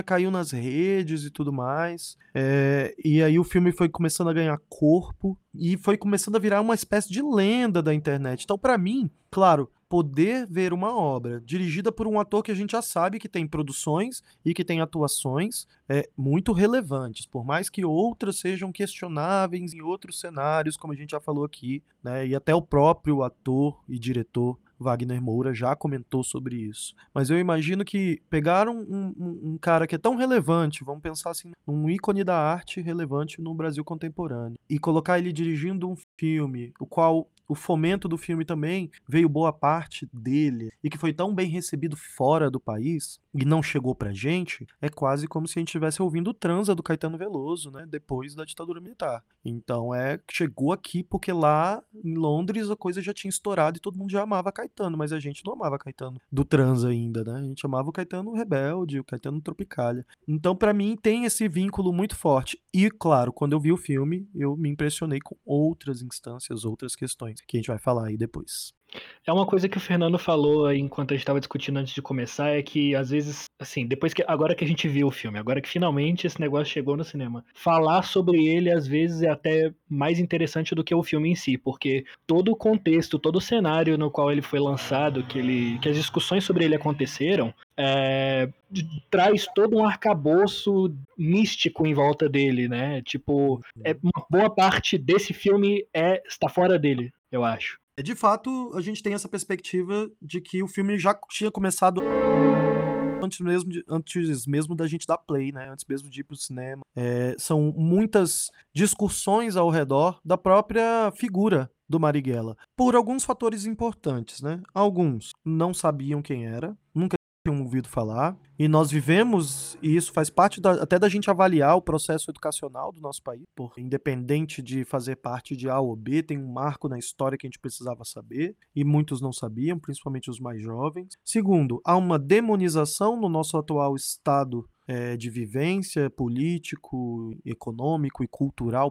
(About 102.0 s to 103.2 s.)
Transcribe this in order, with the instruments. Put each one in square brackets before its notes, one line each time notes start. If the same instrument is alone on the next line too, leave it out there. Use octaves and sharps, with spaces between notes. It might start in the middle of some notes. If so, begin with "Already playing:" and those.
Already playing: [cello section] D#3 A3 C#4 A4 [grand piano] A#4
[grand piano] C5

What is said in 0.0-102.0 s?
Caiu nas redes e tudo mais. É, e aí o filme foi começando a ganhar corpo e foi começando a virar uma espécie de lenda da internet. Então, para mim, claro, poder ver uma obra dirigida por um ator que a gente já sabe que tem produções e que tem atuações é, muito relevantes, por mais que outras sejam questionáveis em outros cenários, como a gente já falou aqui, né? E até o próprio ator e diretor Wagner Moura já comentou sobre isso. Mas eu imagino que pegaram um, um, um, cara que é tão relevante, vamos pensar assim, um ícone da arte relevante no Brasil contemporâneo, e colocar ele dirigindo um filme, o qual o fomento do filme também veio boa parte dele e que foi tão bem recebido fora do país e não chegou pra gente, é quase como se a gente estivesse ouvindo o transa do Caetano Veloso, né, depois da ditadura militar. Então é, chegou aqui porque lá em Londres a coisa já tinha estourado e todo mundo já amava Caetano, mas a gente não amava Caetano do transa ainda, né? A gente amava o Caetano Rebelde, o Caetano Tropicália. Então para mim tem esse vínculo muito forte. E claro, quando eu vi o filme, eu me impressionei com outras instâncias, outras questões que a gente vai falar aí depois. É uma coisa que o Fernando falou enquanto a gente estava discutindo antes de começar, é que às vezes, assim, depois que. Agora que a gente viu o filme, agora que finalmente esse negócio chegou no cinema, falar sobre ele às vezes é até mais interessante do que o filme em si, porque todo o contexto, todo o cenário no qual ele foi lançado, que, ele, que as discussões sobre ele aconteceram, é, traz todo um arcabouço místico em volta dele, né? Tipo, é, uma boa parte desse filme é está fora dele, eu acho. É, de fato, a gente tem essa perspectiva de que o filme já tinha começado